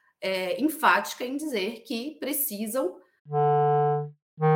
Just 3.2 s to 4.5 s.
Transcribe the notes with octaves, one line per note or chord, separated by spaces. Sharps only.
D3
D#3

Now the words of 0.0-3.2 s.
é, enfática em dizer que precisam,